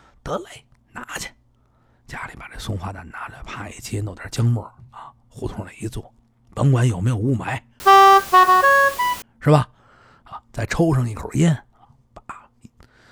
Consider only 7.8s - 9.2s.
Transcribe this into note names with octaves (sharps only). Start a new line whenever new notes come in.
G4
F#4
F#4
C#5
B5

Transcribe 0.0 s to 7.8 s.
得嘞，拿去，家里把这松花蛋拿来，啪一切，弄点姜末啊，胡同里一坐，甭管有没有雾霾，